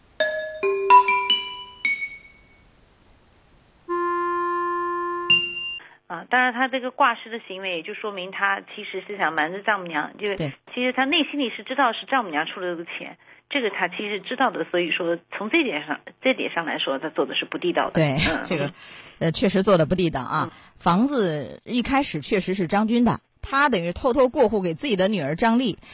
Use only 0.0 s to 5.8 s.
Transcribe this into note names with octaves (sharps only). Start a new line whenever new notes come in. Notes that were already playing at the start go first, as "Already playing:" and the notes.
D#5
G4
B5
D7
F#7
C#7
F4
F7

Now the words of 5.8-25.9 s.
啊，当然，他这个挂失的行为，也就说明他其实是想瞒着丈母娘，就其实他内心里是知道是丈母娘出了这个钱，这个他其实知道的，所以说从这点上，这点上来说，他做的是不地道的。对，这个，呃，确实做的不地道啊。房子一开始确实是张军的，他等于偷偷过户给自己的女儿张丽，